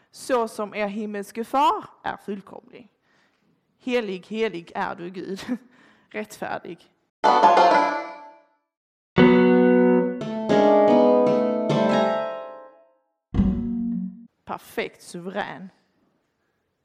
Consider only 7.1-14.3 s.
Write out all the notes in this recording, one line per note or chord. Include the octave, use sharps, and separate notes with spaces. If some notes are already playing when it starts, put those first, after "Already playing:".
B3 D4 F#4 A4
F4 C#5 A5
F#3 C4 F4
D4 E4
F#3 B3
A3
G#3 C#4 D4 A#4
B3 D#4
A3
G3 A3 C5
E5 G#5 A#5
F#3 A#3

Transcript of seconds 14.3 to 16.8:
perfekt, suverän.